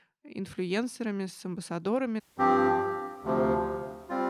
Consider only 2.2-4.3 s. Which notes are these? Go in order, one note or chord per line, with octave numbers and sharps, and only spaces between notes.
G2 F3 C4 G4
D2 C3 F3
G3 C4 F4